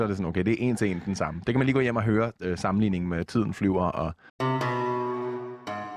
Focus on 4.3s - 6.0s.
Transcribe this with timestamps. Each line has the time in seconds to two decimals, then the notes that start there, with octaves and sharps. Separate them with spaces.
4.40 C3
4.61 B2
5.67 G#2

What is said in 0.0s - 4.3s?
så er det sådan, okay, det er en til en den samme. Det kan man lige gå hjem og høre øh, sammenligningen med Tiden flyver og